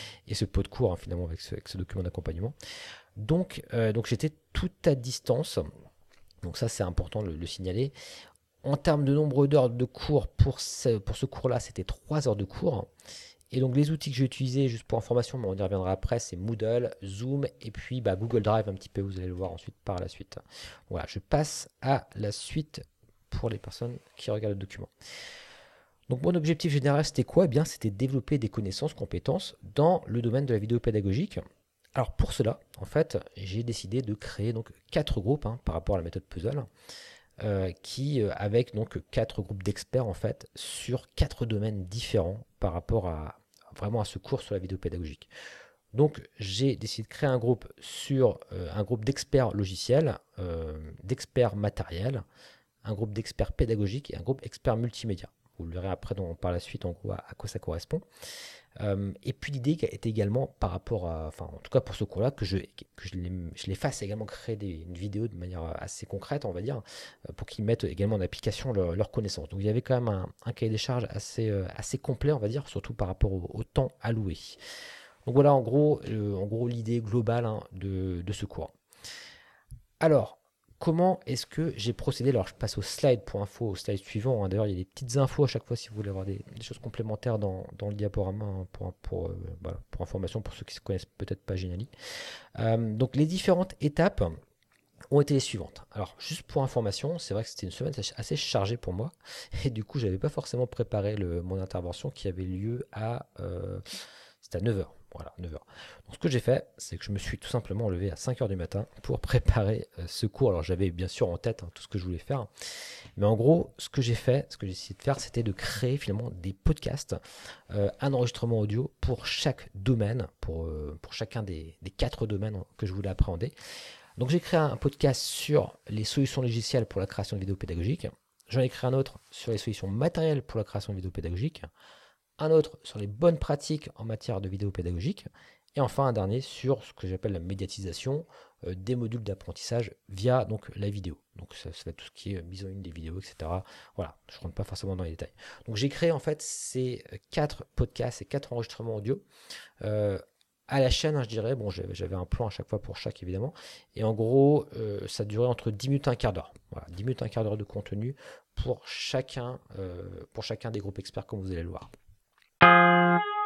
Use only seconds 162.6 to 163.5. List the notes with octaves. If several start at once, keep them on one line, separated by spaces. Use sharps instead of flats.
F3 G#4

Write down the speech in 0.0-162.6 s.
et ce pot de cours hein, finalement avec ce, avec ce document d'accompagnement. Donc, euh, donc j'étais tout à distance, donc ça c'est important de le, le signaler. En termes de nombre d'heures de cours pour ce, pour ce cours-là, c'était 3 heures de cours. Et donc les outils que j'ai utilisés, juste pour information, mais on y reviendra après, c'est Moodle, Zoom et puis bah, Google Drive un petit peu, vous allez le voir ensuite par la suite. Voilà, je passe à la suite pour les personnes qui regardent le document. Donc mon objectif général c'était quoi? Eh bien c'était développer des connaissances, compétences dans le domaine de la vidéo pédagogique. Alors pour cela, en fait, j'ai décidé de créer donc quatre groupes hein, par rapport à la méthode puzzle. Euh, qui euh, avec donc quatre groupes d'experts en fait sur quatre domaines différents par rapport à vraiment à ce cours sur la vidéo pédagogique. Donc j'ai décidé de créer un groupe sur euh, un groupe d'experts logiciels, d'experts matériels, un groupe d'experts pédagogiques et un groupe experts multimédia. Vous le verrez après dans, par la suite en gros à, quoi ça correspond. Euh, et puis l'idée était également par rapport à, enfin en tout cas pour ce cours-là, que je, que je, les, fasse également créer des, une vidéo de manière assez concrète, on va dire, euh, pour qu'ils mettent également en application leurs leur connaissances. Donc il y avait quand même un, un cahier des charges assez, euh, assez complet, on va dire, surtout par rapport au, au temps alloué. Donc voilà en gros, en gros l'idée globale hein, de, de ce cours. Alors, comment est-ce que j'ai procédé? Alors je passe au slide pour info, au slide suivant. Hein. D'ailleurs, il y a des petites infos à chaque fois si vous voulez avoir des, choses complémentaires dans, le diaporama hein, pour, euh, pour, information pour ceux qui ne connaissent peut-être pas Geniali. Euh, donc les différentes étapes ont été les suivantes. Alors juste pour information, c'est vrai que c'était une semaine assez chargée pour moi et du coup j'avais pas forcément préparé mon intervention qui avait lieu à euh, c'était à 9h. Voilà, 9h. Donc ce que j'ai fait, c'est que je me suis tout simplement levé à 5h du matin pour préparer euh, ce cours. Alors j'avais bien sûr en tête hein, tout ce que je voulais faire. Mais en gros, ce que j'ai fait, ce que j'ai essayé de faire, c'était de créer finalement des podcasts, euh, un enregistrement audio pour chaque domaine, pour, euh, chacun des, des quatre domaines que je voulais appréhender. Donc j'ai créé un podcast sur les solutions logicielles pour la création de vidéos pédagogiques. J'en ai créé un autre sur les solutions matérielles pour la création de vidéos pédagogiques un autre sur les bonnes pratiques en matière de vidéo pédagogique, et enfin un dernier sur ce que j'appelle la médiatisation euh, des modules d'apprentissage via donc la vidéo. Donc ça, ça va tout ce qui est mise en ligne des vidéos, etc. Voilà, je rentre pas forcément dans les détails. Donc j'ai créé en fait ces quatre podcasts, ces quatre enregistrements audio. Euh, à la chaîne, hein, je dirais, bon, j'avais un plan à chaque fois pour chaque évidemment, et en gros, euh, ça durait entre 10 minutes et un quart d'heure. Voilà, 10 minutes, un quart d'heure de contenu pour chacun, pour chacun des groupes experts, comme vous allez le voir.